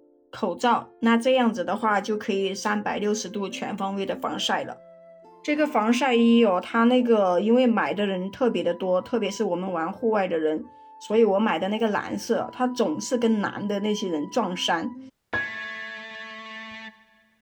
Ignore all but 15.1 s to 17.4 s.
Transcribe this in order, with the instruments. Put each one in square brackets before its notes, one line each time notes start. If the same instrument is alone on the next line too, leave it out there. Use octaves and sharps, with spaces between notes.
[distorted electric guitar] A3 [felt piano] G#6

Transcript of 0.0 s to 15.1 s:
口罩，那这样子的话就可以三百六十度全方位的防晒了。这个防晒衣哦，它那个因为买的人特别的多，特别是我们玩户外的人，所以我买的那个蓝色，它总是跟男的那些人撞衫，